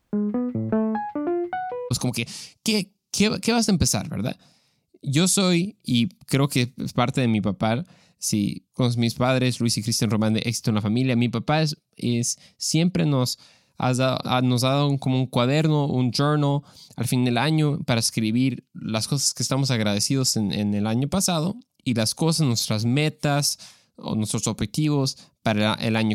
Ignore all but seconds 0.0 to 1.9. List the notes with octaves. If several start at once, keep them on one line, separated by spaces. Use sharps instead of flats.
G#3
B3
A2
A3
G#5
D4
F4
F#5
B4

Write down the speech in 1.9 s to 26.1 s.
Es como que, ¿qué, qué, vas a empezar, verdad? Yo soy, y creo que es parte de mi papá, si con mis padres, Luis y Cristian Román de Éxito en la Familia, mi papá es, es siempre nos nos ha dado como un cuaderno, un journal al fin del año para escribir las cosas que estamos agradecidos en, el año pasado y las cosas, nuestras metas o nuestros objetivos para el año